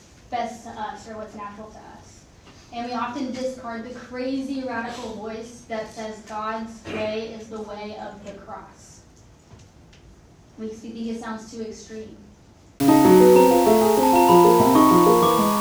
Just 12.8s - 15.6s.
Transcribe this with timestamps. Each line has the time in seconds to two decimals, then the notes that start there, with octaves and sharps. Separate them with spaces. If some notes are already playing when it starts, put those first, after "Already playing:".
Already playing: C#3
12.88 D#4 A5
13.05 F#3
13.20 B3
13.35 C4 A#5
13.51 F4
13.66 A3
13.81 G#4
13.97 C4
14.03 A5
14.13 F4 A#5
14.28 F3 B5
14.45 A#3
14.60 C3
14.75 D#4 C#6
14.91 F3
15.06 A#3
15.22 E3 D6
15.38 G#3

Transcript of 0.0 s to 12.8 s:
best to us or what's natural to us. And we often discard the crazy radical voice that says God's way is the way of the cross. We think it sounds too extreme.